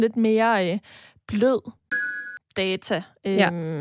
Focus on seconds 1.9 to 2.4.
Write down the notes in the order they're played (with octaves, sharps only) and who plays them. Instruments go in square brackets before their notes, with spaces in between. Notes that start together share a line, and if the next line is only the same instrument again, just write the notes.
[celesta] F#6 G#6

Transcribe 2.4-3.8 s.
data, øh, ja.